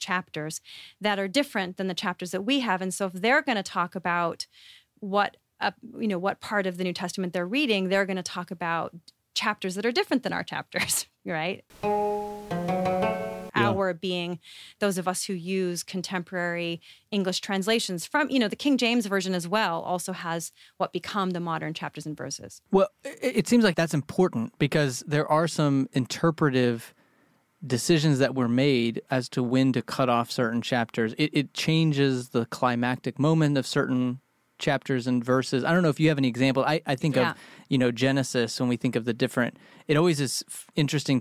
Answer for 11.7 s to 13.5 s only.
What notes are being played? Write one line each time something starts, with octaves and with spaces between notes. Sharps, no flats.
G#3
F3
F#3
F#3
A3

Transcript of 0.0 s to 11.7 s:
chapters, that are different than the chapters that we have. And so if they're going to talk about what uh, you know what part of the New Testament they're reading, they're going to talk about chapters that are different than our chapters, right?